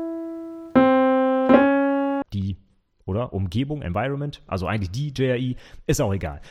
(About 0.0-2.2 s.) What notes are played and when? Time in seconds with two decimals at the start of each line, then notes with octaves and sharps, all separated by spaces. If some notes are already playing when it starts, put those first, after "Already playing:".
Already playing: E4
0.75 C4
1.49 C4
1.54 C#4